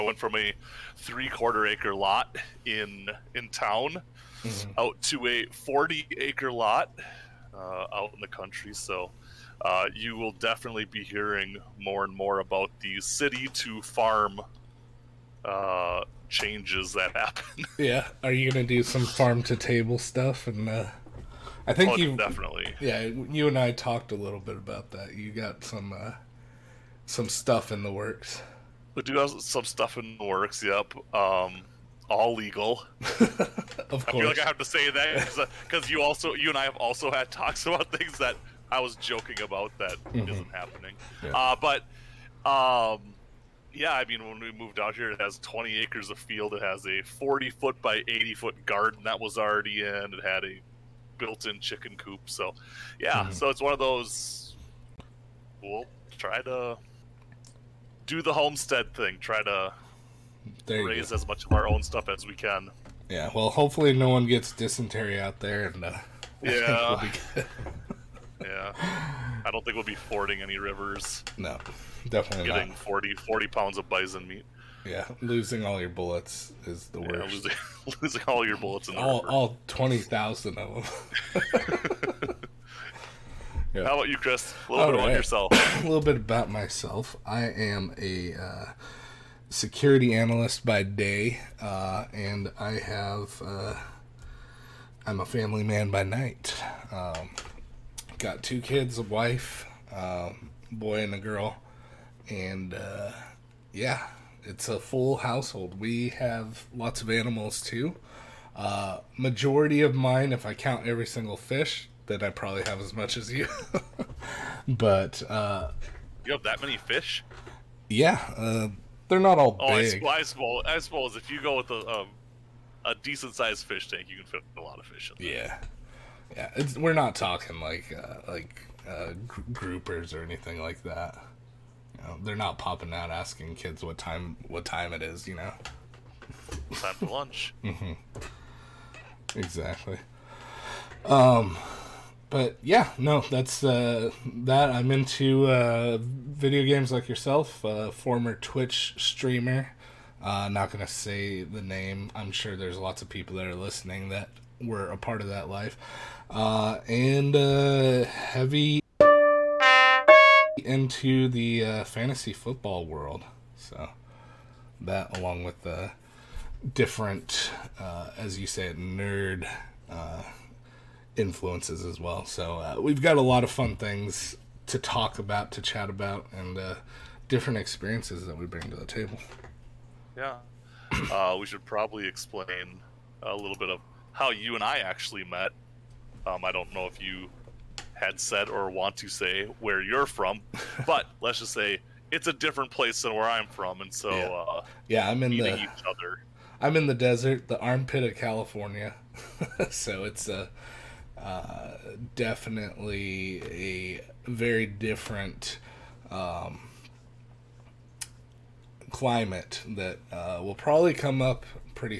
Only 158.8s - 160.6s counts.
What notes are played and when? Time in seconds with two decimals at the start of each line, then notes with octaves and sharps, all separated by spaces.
159.01 D5
159.61 C4
160.08 C#5 D#5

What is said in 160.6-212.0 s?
into the uh, fantasy football world. So that, along with the different, uh, as you said, nerd uh, influences as well. So uh, we've got a lot of fun things to talk about, to chat about, and uh, different experiences that we bring to the table. Yeah. Uh, we should probably explain a little bit of how you and I actually met. Um, I don't know if you had said or want to say where you're from, but let's just say it's a different place than where I'm from, and so Yeah. uh, Yeah, I'm in the each other. I'm in the desert, the armpit of California. so it's a uh, definitely a very different um, climate that uh, will probably come up pretty